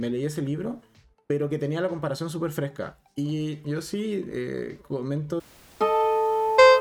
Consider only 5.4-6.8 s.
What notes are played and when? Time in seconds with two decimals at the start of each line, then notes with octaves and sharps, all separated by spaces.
5.81 A4 D#5 A5
6.58 C5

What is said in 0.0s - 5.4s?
me leí ese libro, pero que tenía la comparación súper fresca. Y yo sí eh, comento